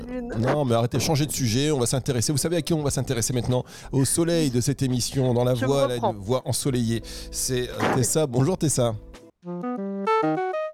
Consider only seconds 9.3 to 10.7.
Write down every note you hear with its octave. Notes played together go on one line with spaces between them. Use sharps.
F3
B3
G3
A4
D#3
F#4
D#5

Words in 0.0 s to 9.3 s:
Lune. Non, mais arrêtez, changez de sujet. On va s'intéresser. Vous savez à qui on va s'intéresser maintenant? Au soleil de cette émission, dans la Je voix, la voix ensoleillée. C'est Tessa. Bonjour Tessa.